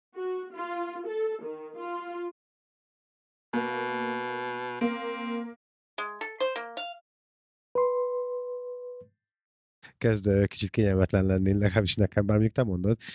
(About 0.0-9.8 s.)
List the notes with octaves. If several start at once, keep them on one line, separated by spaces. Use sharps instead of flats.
F#4
F4
A4
D#3
F4
B2 A#3
A#3 C4
G#3
A4
C5
A#3
F5
B4 C6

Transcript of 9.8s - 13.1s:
kezd kicsit kényelmetlen lenni, legalábbis nekem, bár mondjuk te mondod,